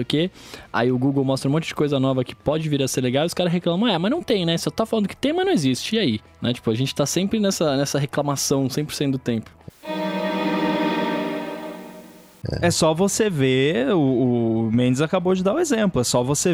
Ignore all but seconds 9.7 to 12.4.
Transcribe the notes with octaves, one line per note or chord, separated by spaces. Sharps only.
E3 F#3 G3 A#3 D4 D#4